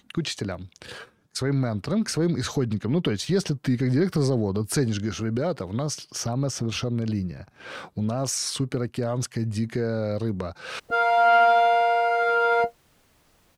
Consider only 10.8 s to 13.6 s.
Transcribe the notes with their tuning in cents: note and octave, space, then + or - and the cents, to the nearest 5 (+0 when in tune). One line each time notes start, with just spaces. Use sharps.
A#4 +15 F5 +0